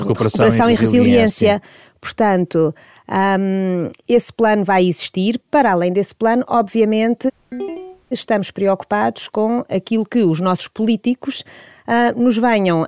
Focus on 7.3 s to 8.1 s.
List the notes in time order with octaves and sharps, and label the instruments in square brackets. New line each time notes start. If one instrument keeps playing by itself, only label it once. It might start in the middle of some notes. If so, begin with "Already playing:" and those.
[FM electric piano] B3
G4
E4
F#4